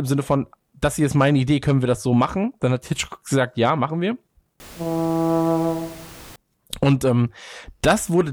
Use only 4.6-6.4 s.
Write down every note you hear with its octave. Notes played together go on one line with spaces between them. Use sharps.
E3